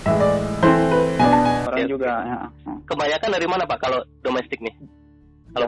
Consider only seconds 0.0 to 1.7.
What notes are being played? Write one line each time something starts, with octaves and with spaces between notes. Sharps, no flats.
A2 E3 G#3 E5
D5
E3 A3 C4 C5
B4
B2 B3 D4 G#5
A5
G#5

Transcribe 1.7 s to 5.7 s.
Orang oke. juga ya, ya. Kebanyakan dari mana Pak kalau domestik nih? Kalau